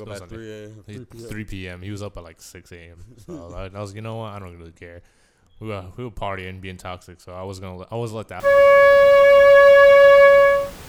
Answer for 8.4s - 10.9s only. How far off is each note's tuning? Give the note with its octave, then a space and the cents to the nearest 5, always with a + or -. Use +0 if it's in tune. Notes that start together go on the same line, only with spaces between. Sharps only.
C#5 +20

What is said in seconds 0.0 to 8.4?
up at 3 a.m. 3 p.m. 3 p.m. He was up at like 6 a.m. So I, I was, you know what? I don't really care. We were we were partying, being toxic. So I was gonna, let, I was let that,